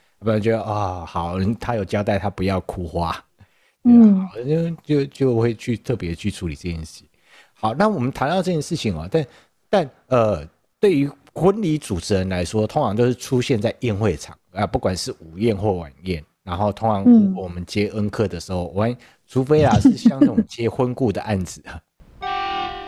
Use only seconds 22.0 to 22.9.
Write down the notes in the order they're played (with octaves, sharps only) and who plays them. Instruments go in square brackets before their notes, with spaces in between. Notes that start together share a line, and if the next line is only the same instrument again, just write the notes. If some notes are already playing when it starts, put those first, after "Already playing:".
[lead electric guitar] F4 F#5 [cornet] G4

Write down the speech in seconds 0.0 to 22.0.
不然觉得啊、哦，好，他有交代他不要哭花，嗯，就就就会去特别去处理这件事。好，那我们谈到这件事情哦，但但呃，对于婚礼主持人来说，通常都是出现在宴会场啊，不管是午宴或晚宴，然后通常我们接恩客的时候，我、嗯、除非啊是像那种结婚顾的案子，